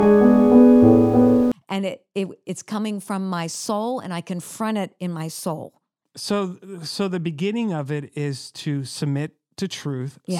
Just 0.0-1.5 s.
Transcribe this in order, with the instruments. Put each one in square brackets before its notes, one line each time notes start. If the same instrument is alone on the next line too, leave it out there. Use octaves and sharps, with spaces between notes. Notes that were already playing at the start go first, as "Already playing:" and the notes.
Already playing: [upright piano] G#3 [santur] D4 F#4 G#4
[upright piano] B3
B3
A2
B3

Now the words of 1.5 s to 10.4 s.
And it, it it's coming from my soul, and I confront it in my soul. So so the beginning of it is to submit to truth, Yeah.